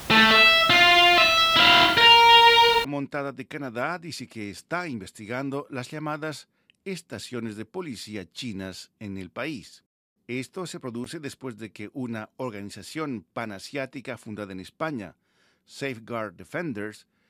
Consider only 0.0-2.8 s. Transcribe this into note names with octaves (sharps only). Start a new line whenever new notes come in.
A3
E5
F4
E5
E4 F5
A#4